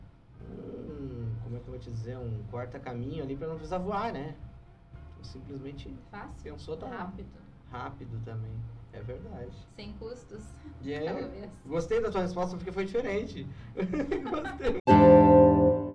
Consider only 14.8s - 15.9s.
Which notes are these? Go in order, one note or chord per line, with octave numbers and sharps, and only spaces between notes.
E2 G#2 D4 G4 C5 A5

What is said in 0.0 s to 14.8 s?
um. Como é que eu vou te dizer? Um quarta-caminho ali pra não precisar voar, né? Tu simplesmente Fácil, pensou tá rápido, rápido também. É verdade. sem custos. Talvez. gostei da tua resposta porque foi diferente. gostei